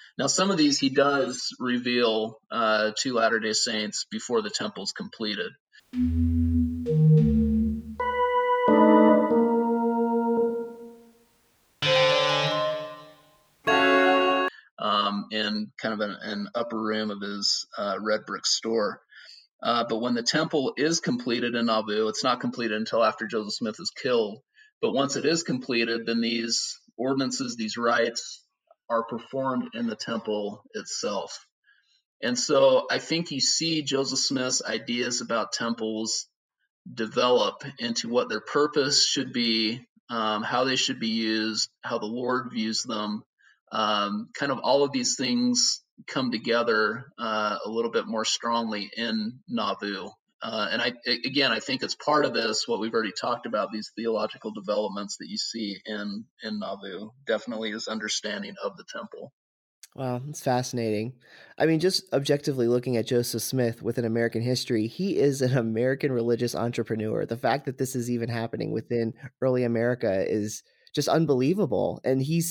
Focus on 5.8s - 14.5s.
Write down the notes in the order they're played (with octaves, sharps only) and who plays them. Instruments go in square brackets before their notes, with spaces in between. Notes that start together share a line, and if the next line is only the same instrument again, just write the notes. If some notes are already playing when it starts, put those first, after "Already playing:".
[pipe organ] E2
D#3
D2
[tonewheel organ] B4
A3 D4 D#4 B4
A#3
[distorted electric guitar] D3 [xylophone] C5 F#7
[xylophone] G5
C#5 D5 G5
D#5 G#5
D#5 C6
[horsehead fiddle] C#4 F#4 [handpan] A4 E5 F5 [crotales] C#6 G#6 F7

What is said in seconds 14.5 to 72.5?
um, in kind of an, an, upper room of his uh, red brick store. Uh, but when the temple is completed in Nauvoo, it's not completed until after Joseph Smith is killed. But once it is completed, then these ordinances, these rites, are performed in the temple itself. And so I think you see Joseph Smith's ideas about temples develop into what their purpose should be, um, how they should be used, how the Lord views them. Um, kind of all of these things come together uh, a little bit more strongly in Nauvoo. Uh, and I, again, I think it's part of this, what we've already talked about, these theological developments that you see in, in Nauvoo, definitely is understanding of the temple. Wow, it's fascinating. I mean, just objectively looking at Joseph Smith within American history, he is an American religious entrepreneur. The fact that this is even happening within early America is just unbelievable, and he's